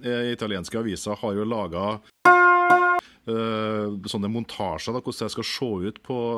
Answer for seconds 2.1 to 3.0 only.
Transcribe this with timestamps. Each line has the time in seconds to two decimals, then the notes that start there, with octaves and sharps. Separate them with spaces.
2.25 F4
2.70 F4